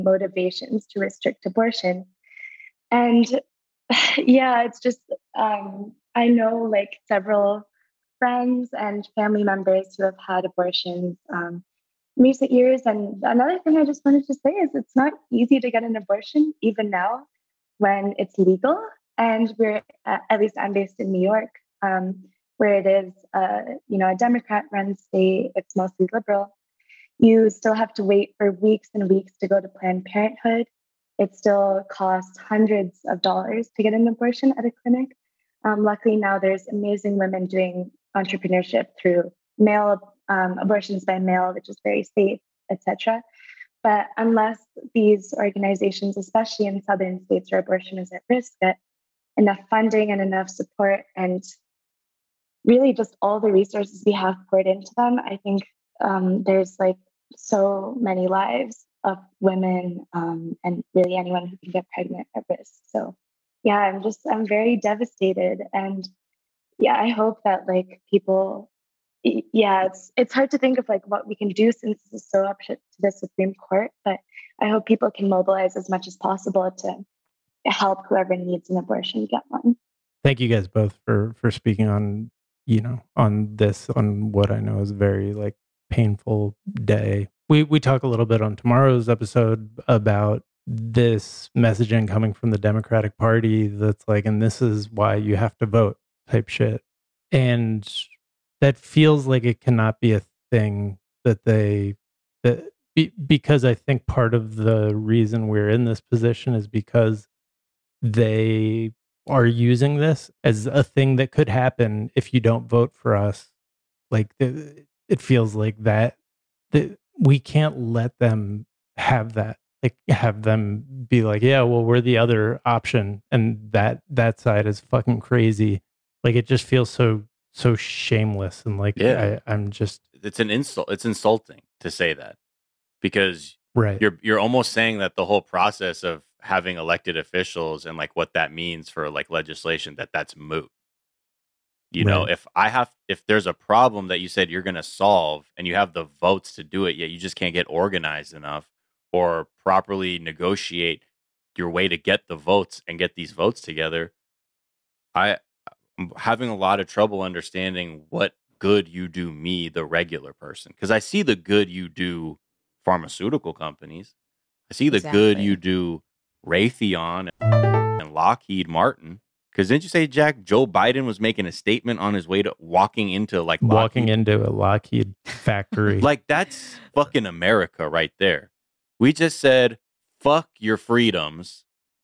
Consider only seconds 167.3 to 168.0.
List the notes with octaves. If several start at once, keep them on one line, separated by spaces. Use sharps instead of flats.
A2 E5
D5
G4
A4